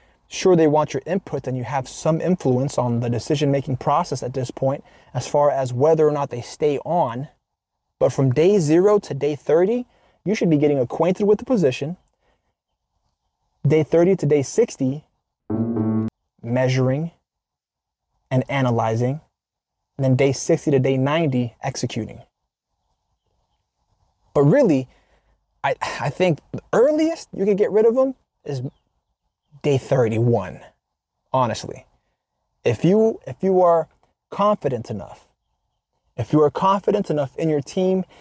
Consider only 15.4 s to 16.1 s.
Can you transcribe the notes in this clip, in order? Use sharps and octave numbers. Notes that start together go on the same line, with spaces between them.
A2
A#2
A2